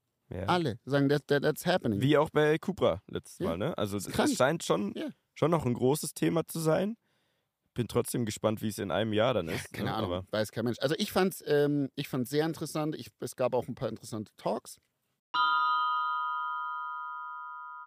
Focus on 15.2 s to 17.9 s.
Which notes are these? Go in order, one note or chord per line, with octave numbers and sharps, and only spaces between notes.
B5 D#6 F6 G7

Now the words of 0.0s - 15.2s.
ja. Alle sagen, that, that, that's happening. Wie auch bei Cupra letztes Ja. Mal, ne? Also krank. scheint schon, Ja. schon noch ein großes Thema zu sein. Bin trotzdem gespannt, wie es in einem Jahr dann ist. Keine ne? Ahnung, Aber weiß kein Mensch. Also ich fand's, ähm, ich fand's sehr interessant. Ich, es gab auch ein paar interessante Talks.